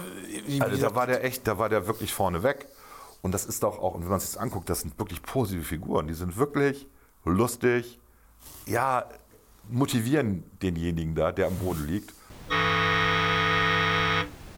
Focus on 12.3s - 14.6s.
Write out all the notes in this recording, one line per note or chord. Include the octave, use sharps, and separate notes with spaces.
G2 E3 A4 C#6 D#6 A#6